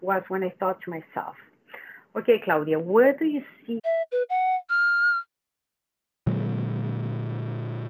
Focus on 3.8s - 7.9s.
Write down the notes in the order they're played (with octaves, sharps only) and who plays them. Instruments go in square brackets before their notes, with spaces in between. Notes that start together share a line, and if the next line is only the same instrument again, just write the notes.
[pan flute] E5
B4
F#5
F6
[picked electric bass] A#2 D3 F#3 G#3